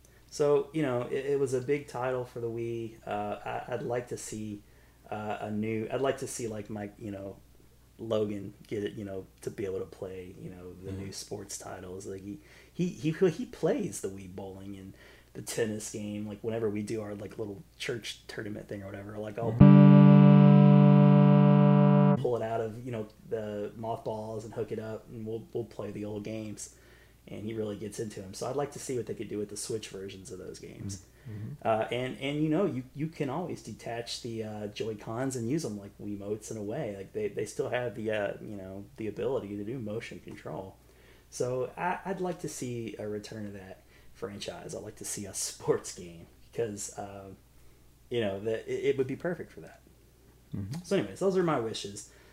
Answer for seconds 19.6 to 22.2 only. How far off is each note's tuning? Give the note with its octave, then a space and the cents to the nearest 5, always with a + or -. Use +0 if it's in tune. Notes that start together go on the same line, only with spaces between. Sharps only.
D3 -20 G3 +0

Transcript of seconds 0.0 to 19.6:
So you know, it, it was a big title for the Wii. Uh, I, I'd like to see uh, a new. I'd like to see like my you know Logan get it, you know, to be able to play, you know, the Mm-hmm. new sports titles. Like he, he, he, he plays the Wii bowling and the tennis game. Like whenever we do our like little church tournament thing or whatever, like Mm-hmm.